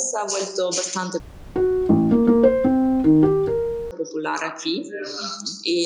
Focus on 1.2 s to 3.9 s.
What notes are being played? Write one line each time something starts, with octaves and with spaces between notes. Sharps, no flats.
F#4
A1
A#3
A#3
C5
C4
D#3
G4
A#4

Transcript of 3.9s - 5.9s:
popular aquí y